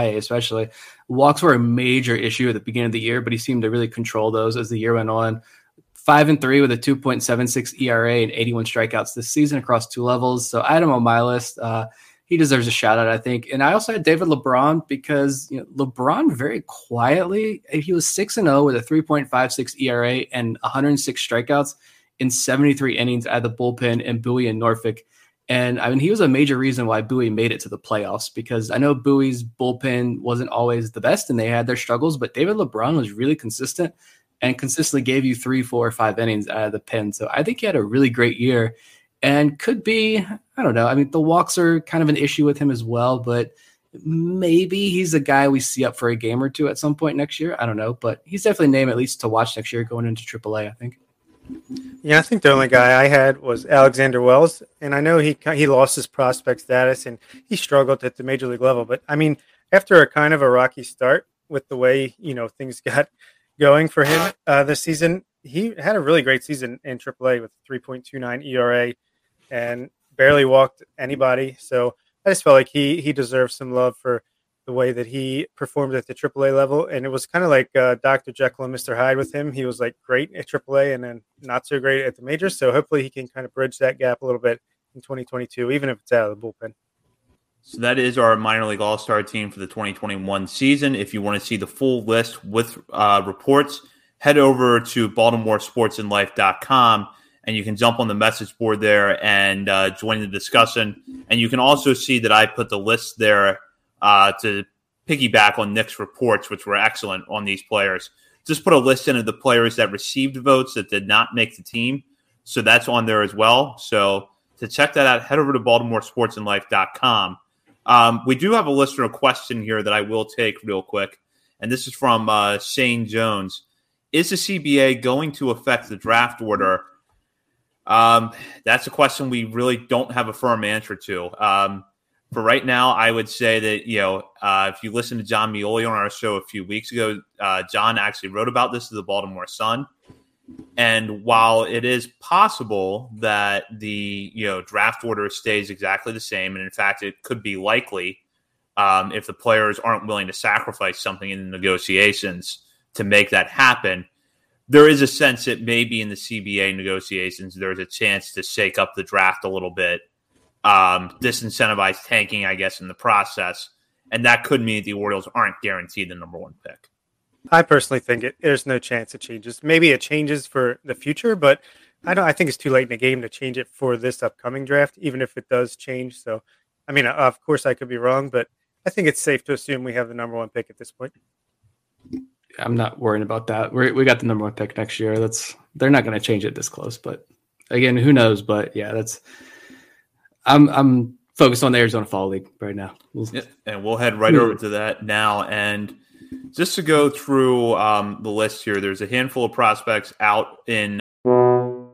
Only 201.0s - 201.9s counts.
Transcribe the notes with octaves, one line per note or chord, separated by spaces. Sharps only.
B2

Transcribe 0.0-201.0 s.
A, especially. Walks were a major issue at the beginning of the year, but he seemed to really control those as the year went on. Five and three with a 2.76 ERA and 81 strikeouts this season across two levels. So I had him on my list. Uh, he deserves a shout out, I think. And I also had David LeBron because you know, LeBron very quietly, eh, he was 6 and 0 with a 3.56 ERA and 106 strikeouts in 73 innings at the bullpen in Bowie and Norfolk. And I mean, he was a major reason why Bowie made it to the playoffs because I know Bowie's bullpen wasn't always the best and they had their struggles, but David LeBron was really consistent and consistently gave you three, four, or five innings out of the pen. So I think he had a really great year and could be, I don't know. I mean, the walks are kind of an issue with him as well, but maybe he's a guy we see up for a game or two at some point next year. I don't know, but he's definitely a name at least to watch next year going into AAA, I think. Yeah, I think the only guy I had was Alexander Wells, and I know he he lost his prospect status and he struggled at the major league level. But I mean, after a kind of a rocky start with the way you know things got going for him uh, this season, he had a really great season in AAA with 3.29 ERA and barely walked anybody. So I just felt like he he deserves some love for the way that he performed at the AAA level. And it was kind of like uh, Dr. Jekyll and Mr. Hyde with him. He was like great at AAA and then not so great at the majors. So hopefully he can kind of bridge that gap a little bit in 2022, even if it's out of the bullpen. So that is our minor league all star team for the 2021 season. If you want to see the full list with uh, reports, head over to BaltimoreSportsAndLife.com and you can jump on the message board there and uh, join the discussion. And you can also see that I put the list there uh, to piggyback on Nick's reports, which were excellent on these players. Just put a list in of the players that received votes that did not make the team. So that's on there as well. So to check that out, head over to BaltimoreSportsAndLife.com. Um, we do have a listener question here that I will take real quick. And this is from uh, Shane Jones. Is the CBA going to affect the draft order um, that's a question we really don't have a firm answer to. Um, for right now, I would say that you know uh, if you listen to Jon Meoli on our show a few weeks ago, uh, Jon actually wrote about this to the Baltimore Sun. And while it is possible that the you know draft order stays exactly the same, and in fact it could be likely um, if the players aren't willing to sacrifice something in the negotiations to make that happen, there is a sense that maybe in the CBA negotiations, there's a chance to shake up the draft a little bit, um, disincentivize tanking, I guess, in the process. And that could mean the Orioles aren't guaranteed the number one pick. I personally think it, there's no chance it changes. Maybe it changes for the future, but I don't. I think it's too late in the game to change it for this upcoming draft, even if it does change. So, I mean, of course, I could be wrong, but I think it's safe to assume we have the number one pick at this point. I'm not worrying about that. we we got the number one pick next year. That's they're not going to change it this close. But again, who knows? But yeah, that's I'm I'm focused on the Arizona Fall League right now. We'll, yeah, and we'll head right over to that now. And just to go through um, the list here, there's a handful of prospects out in